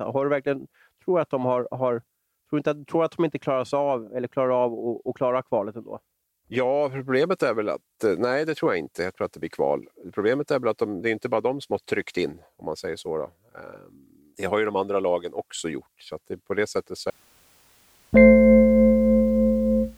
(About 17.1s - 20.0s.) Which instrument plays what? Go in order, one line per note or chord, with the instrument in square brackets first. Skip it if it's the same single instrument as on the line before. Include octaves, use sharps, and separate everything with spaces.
[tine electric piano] A1 A3 C5 C7